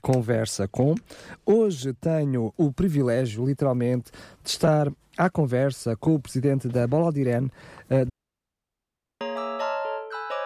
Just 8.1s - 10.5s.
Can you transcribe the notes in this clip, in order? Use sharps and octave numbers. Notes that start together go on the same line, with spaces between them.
A#3 G#4 C#5 A#5
E5 G#5 D6 E6
C#5 D#5 A5 A#5 C6 F6
A4
G#5 B5 E6 F#6 G6
C5 C#5 D#5 G#5 D6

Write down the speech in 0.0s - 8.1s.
Conversa com. Hoje tenho o privilégio, literalmente, de estar à conversa com o presidente da Bolodiren, uh,